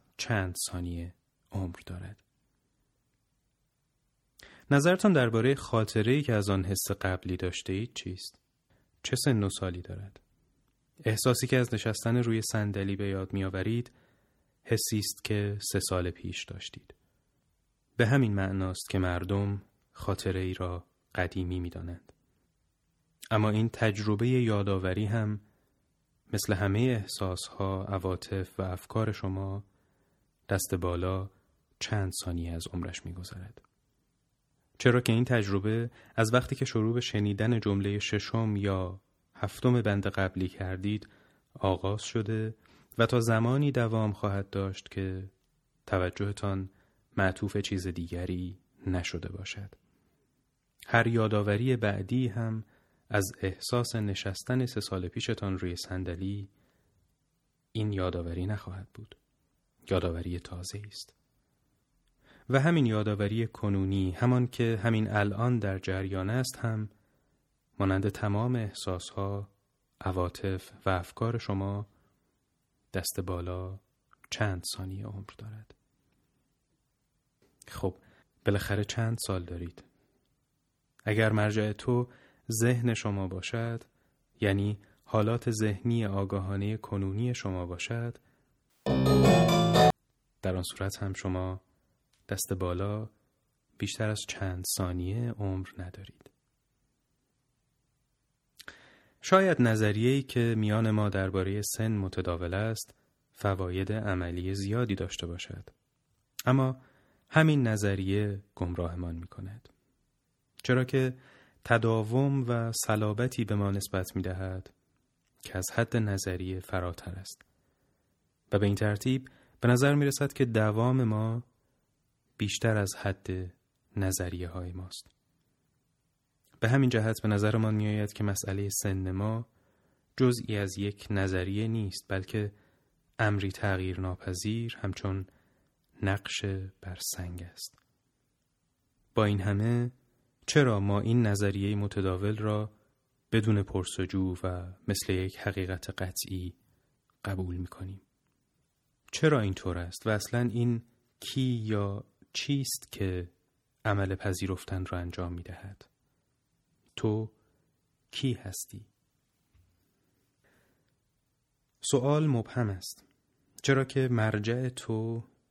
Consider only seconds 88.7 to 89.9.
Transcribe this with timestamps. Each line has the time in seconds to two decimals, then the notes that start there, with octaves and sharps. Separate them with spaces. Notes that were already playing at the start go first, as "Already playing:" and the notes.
88.87 C2
89.06 C2 G#4
89.23 A#1 F#2 E3 F4 G#5 C#6
89.48 A1 F4 B5 D6
89.74 B1 E3 F#4 A4 C5 D#5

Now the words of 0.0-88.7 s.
چند ثانیه عمر دارد. نظرتان درباره خاطره که از آن حس قبلی داشته اید چیست؟ چه سن و سالی دارد؟ احساسی که از نشستن روی صندلی به یاد میآورید حسی است که سه سال پیش داشتید. به همین معناست که مردم خاطره ای را قدیمی می دانند. اما این تجربه یادآوری هم مثل همه احساسها، عواطف و افکار شما دست بالا چند ثانیه از عمرش میگذرد. چرا که این تجربه از وقتی که شروع به شنیدن جمله ششم یا هفتم بند قبلی کردید آغاز شده و تا زمانی دوام خواهد داشت که توجهتان معطوف چیز دیگری نشده باشد. هر یادآوری بعدی هم از احساس نشستن سه سال پیشتان روی صندلی این یادآوری نخواهد بود. یادآوری تازه است. و همین یادآوری کنونی همان که همین الان در جریان است هم مانند تمام احساسها، عواطف و افکار شما دست بالا چند ثانیه عمر دارد. خب بالاخره چند سال دارید؟ اگر مرجع تو ذهن شما باشد یعنی حالات ذهنی آگاهانه کنونی شما باشد